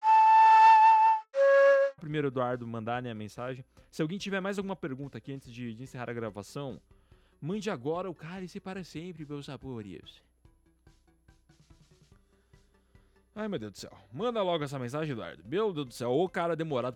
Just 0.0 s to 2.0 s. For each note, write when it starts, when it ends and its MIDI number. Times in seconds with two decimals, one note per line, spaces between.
0.04 1.13 81
1.35 1.84 73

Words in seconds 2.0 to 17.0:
primeiro o Eduardo mandar né, a mensagem. Se alguém tiver mais alguma pergunta aqui antes de, de encerrar a gravação, mande agora o cálice para sempre, meus sabores. Ai, meu Deus do céu. Manda logo essa mensagem, Eduardo. Meu Deus do céu, ô cara demorado